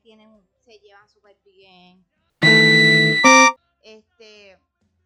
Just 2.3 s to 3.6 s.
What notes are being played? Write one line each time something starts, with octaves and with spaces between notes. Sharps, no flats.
D#3 E3 A3 B6
C4 A#5 D6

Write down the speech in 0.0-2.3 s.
Tienen, se llevan súper bien.